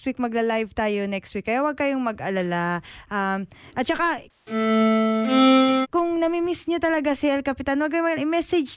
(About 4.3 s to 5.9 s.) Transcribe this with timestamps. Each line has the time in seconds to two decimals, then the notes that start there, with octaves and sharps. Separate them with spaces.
4.51 A3
5.29 C4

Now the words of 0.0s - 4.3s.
week, magla-live tayo next week. Kaya huwag kayong mag-alala. Um, at saka,